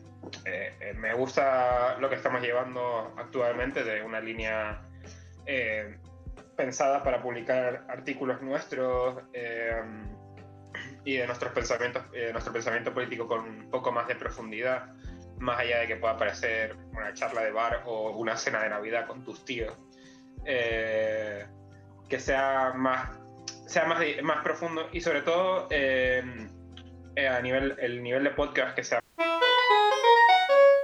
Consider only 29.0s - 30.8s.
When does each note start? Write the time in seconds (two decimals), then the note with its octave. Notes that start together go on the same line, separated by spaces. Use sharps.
29.19 E4
29.41 B4
29.58 B5
29.70 G#4
29.91 C5
30.04 A#4
30.16 A#5
30.29 F#5
30.49 C#5